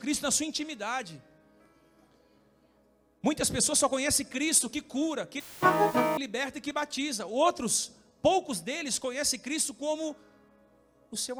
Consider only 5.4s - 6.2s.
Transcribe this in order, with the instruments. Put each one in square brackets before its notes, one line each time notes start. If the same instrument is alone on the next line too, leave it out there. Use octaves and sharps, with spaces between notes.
[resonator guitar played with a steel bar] E3 A3 D#4 [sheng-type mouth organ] F#4
[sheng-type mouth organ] G#4
[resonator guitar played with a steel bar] E3 A3 D#4 [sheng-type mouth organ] B3